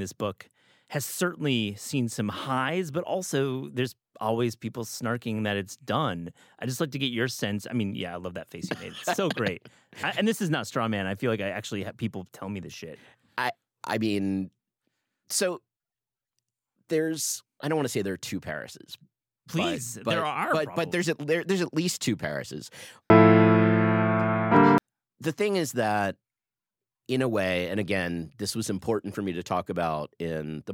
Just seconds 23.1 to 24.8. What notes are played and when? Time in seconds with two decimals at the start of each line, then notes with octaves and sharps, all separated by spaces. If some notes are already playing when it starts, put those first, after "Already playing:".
Already playing: A2 F3 A3 E4
24.51 D3 G3 A#3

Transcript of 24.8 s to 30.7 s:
The thing is that in a way, and again, this was important for me to talk about in the